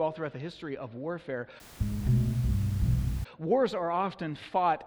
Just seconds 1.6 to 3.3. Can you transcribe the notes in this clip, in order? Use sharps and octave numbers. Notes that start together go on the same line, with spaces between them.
G#2
B2 A3
B1 G2
B2 E3
F#1